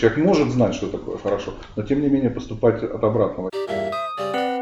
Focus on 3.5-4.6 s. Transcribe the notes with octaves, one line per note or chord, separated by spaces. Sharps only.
D#4 G4 D5
E2 G2 A#2 E5
C5 D#6
C#3 G3 C4 D5
C4 B4 D#5 F#5 B5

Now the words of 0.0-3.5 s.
Человек может знать, что такое хорошо, но тем не менее поступать от обратного.